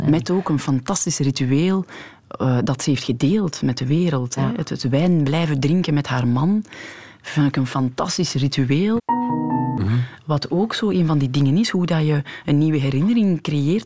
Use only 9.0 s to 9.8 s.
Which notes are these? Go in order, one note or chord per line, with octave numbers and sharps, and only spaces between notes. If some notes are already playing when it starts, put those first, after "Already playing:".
B3 A#5
D#3 A#5
C3 A5